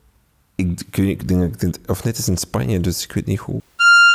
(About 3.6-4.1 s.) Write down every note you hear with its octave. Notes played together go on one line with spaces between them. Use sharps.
F6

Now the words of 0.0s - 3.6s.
Ik, ik, denk, of net is in Spanje, dus ik weet niet hoe.